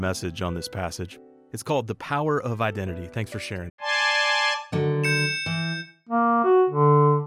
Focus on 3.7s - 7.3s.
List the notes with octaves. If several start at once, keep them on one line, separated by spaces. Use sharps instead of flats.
D5 G#5 A5 C6
D3 D#3 F#3
G6 C#7 E7
E3
A#3
F#4
D3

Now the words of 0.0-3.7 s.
message on this passage. It's called The Power of Identity. Thanks for sharing